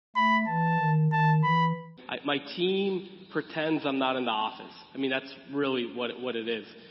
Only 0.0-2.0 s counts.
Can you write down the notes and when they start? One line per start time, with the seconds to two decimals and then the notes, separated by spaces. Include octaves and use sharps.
0.16 A3 B5
0.47 E3 A5
0.79 D#3
1.12 D#3 A5
1.43 E3 B5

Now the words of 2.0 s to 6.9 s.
I, my team pretends I'm not in the office. I mean, that's really what it, what it is.